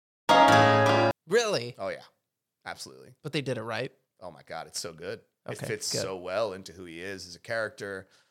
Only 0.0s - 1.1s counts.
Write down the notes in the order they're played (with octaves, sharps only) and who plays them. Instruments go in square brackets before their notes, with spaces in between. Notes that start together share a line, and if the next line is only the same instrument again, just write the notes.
[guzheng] C#4 [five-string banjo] A#4 D#5 F5
[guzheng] A2 G#4
[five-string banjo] G3 F4 [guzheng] G4